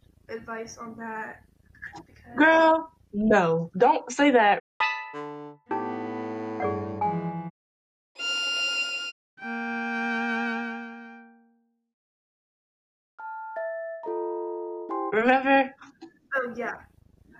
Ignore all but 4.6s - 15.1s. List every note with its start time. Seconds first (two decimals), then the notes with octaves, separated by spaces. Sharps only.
4.80 A5 B5 D#6
5.14 D3
5.71 A2 B3 D#4 G4
6.60 G2 G#4 D5 F#5
7.01 E3 F3 G#3 G#5
8.21 F6 D#7
9.40 A#3 G5
13.19 A5 F6
13.56 E5 A6
14.03 F4 A4 D#5 A#5
14.89 E4 G4 C5 G5 G#5 C6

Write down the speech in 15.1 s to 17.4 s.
Remember? oh yeah,